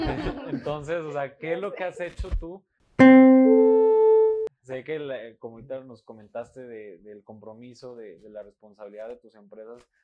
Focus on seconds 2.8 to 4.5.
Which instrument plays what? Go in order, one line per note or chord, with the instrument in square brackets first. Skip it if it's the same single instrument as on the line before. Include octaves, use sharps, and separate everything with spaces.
[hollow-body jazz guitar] C4
[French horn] A4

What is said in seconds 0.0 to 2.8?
Entonces, o sea, ¿qué es lo que has hecho tú?